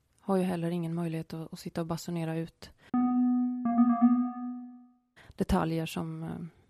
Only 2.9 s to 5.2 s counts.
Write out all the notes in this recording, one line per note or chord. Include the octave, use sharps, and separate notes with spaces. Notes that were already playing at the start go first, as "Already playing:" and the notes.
B3
A#3
B3
A#3
B3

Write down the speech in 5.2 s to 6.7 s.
detaljer som eh,